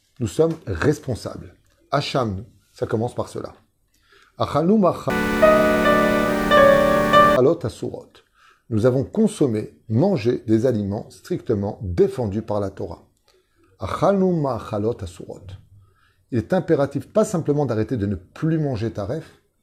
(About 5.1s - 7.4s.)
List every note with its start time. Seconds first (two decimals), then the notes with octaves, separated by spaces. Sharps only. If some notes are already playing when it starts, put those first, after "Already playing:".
Already playing: F#3 A3 D4 F#4 B4
5.42 D#5
5.85 D5
6.28 F#3 A3 D4 G4 A#4
6.51 D5
6.57 C#5
7.13 D5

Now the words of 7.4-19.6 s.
asurot. Nous avons consommé, mangé des aliments strictement défendus par la Torah. Achalot asurot. Il est impératif pas simplement d'arrêter de ne plus manger taref,